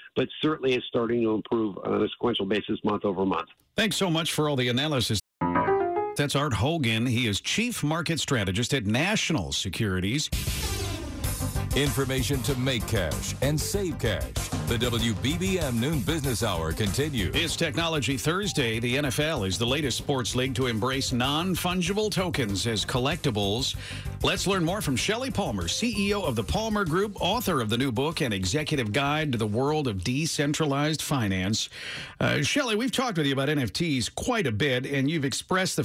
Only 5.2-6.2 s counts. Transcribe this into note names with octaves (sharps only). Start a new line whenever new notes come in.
F2
A1
G4
F4
G#4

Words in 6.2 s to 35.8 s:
That's Art Hogan. He is Chief Market Strategist at National Securities. Information to make cash and save cash. The WBBM Noon Business Hour continues. It's Technology Thursday. The NFL is the latest sports league to embrace non fungible tokens as collectibles. Let's learn more from Shelly Palmer, CEO of the Palmer Group, author of the new book and executive guide to the world of decentralized finance. Uh, Shelly, we've talked with you about NFTs quite a bit, and you've expressed the